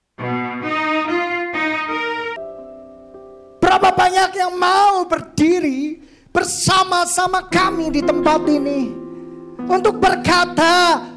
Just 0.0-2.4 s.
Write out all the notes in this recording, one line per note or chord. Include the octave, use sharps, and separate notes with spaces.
B2
D#4
F4
D#4
A#4